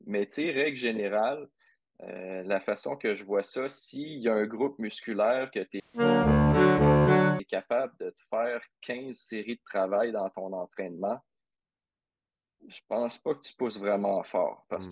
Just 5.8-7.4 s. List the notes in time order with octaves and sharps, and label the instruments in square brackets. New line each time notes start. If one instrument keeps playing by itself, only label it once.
[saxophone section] D3 F#3 A#3
D2
D3 F#3
D2
D3 F#3